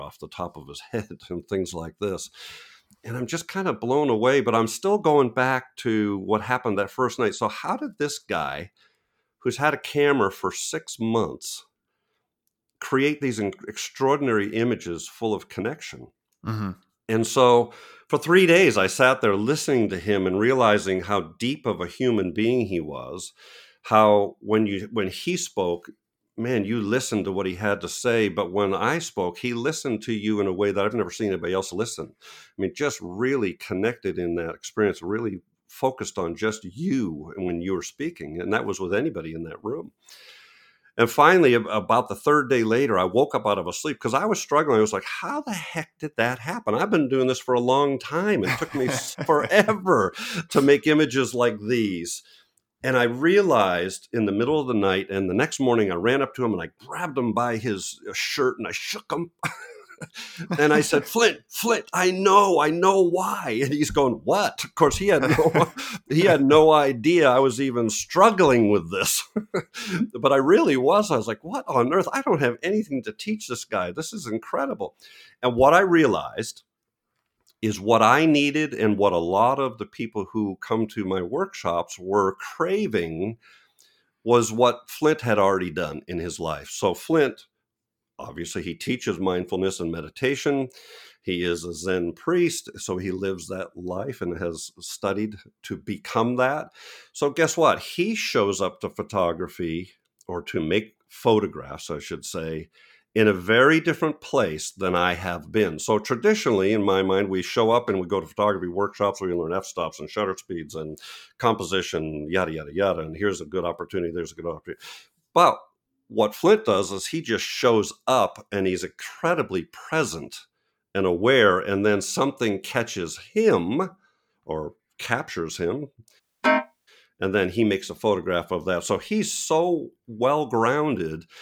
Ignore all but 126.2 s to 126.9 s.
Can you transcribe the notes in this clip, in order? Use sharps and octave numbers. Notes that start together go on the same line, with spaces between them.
A3 C4 D#4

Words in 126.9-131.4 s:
and then he makes a photograph of that. So he's so well grounded